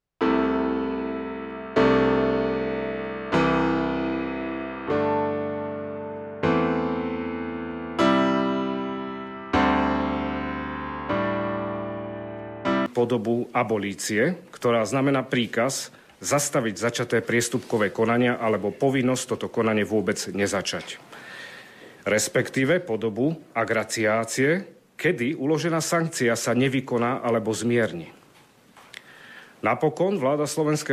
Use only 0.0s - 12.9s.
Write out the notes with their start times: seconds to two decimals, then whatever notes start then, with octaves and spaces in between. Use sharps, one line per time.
0.21 C2 C3 A3 E4
1.76 C2 C3 A3 D4
3.32 C2 C3 E3
4.87 G2 D3 A3 D4
6.43 E2 E3 A3 C4
7.99 C3 G3 E4
9.53 D2 D3 G3 C4
11.09 A2 G3 D4
12.65 C3 G3 E4